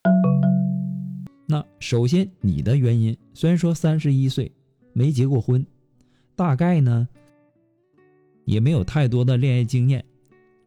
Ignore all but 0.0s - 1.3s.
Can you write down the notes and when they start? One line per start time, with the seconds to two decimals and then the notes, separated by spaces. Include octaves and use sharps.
0.05 F#3
0.24 C#3
0.43 F#3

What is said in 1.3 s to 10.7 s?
那首先你的原因，虽然说三十一岁没结过婚。大概呢，也没有太多的恋爱经验，